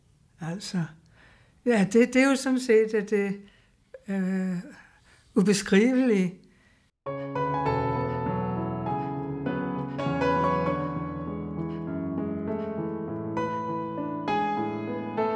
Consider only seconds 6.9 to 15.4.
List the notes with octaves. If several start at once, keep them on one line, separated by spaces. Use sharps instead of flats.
C#3 C#5 C#6
D2 B4 B5
G#5
E1 A4 A5
B3
F#3
E4
C#3 G#4 G#5
D2
F#3 B3 B4
C#3
C#4 C#5
E2
B4 B5
F#3
C#5 C#6
D3 C#5 C#6
E2
G#3
E3
F#2
G#3
A3
E3
A2
A3 B4 B5
E3
D4
G#3 G#4 G#5
A2
B3
A3 A4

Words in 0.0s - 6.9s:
altså, ja, det, det er jo sådan set at det øh, ubeskrivelige.